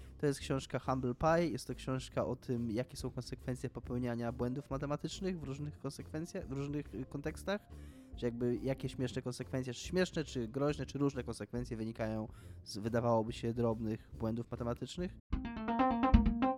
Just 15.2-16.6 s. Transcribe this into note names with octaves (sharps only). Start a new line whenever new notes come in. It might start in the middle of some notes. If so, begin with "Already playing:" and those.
C4
A#3
A3
A#3
C4
A#3
C4
A#3
A#3
C4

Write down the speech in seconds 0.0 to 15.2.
To jest książka Humble Pie, jest to książka o tym, jakie są konsekwencje popełniania błędów matematycznych w różnych konsekwencjach, w różnych y, kontekstach. Że jakby jakie śmieszne konsekwencje, czy śmieszne, czy groźne, czy różne konsekwencje wynikają z wydawałoby się drobnych błędów matematycznych.